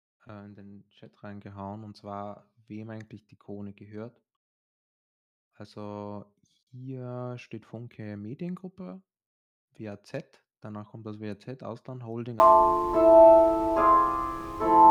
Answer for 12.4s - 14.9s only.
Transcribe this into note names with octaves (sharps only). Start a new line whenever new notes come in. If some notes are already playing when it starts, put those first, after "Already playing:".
Already playing: A3 D4 F4
E4 A4 E5
C4 G#4 D5 F5
F3 A3 E4 A4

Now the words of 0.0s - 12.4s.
äh, in den Chat reingehauen, und zwar, wem eigentlich die Krone gehört. Also hier steht Funke Mediengruppe, WAZ, danach kommt das WAZ Ausland Holding.